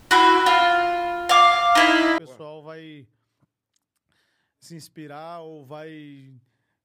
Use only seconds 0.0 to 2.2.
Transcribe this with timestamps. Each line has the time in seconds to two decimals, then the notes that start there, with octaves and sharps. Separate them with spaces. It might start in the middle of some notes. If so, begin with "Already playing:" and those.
0.11 E4 F#4
0.46 F4
1.29 F5 D6
1.75 D#4 E4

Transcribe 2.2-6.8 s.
pessoal vai se inspirar ou vai